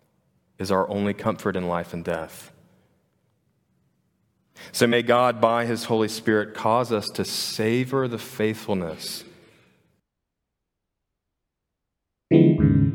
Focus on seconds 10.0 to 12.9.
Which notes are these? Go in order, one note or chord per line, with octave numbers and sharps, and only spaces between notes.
D3 E3 F3 G#3 B3
D#2 G#2 C#3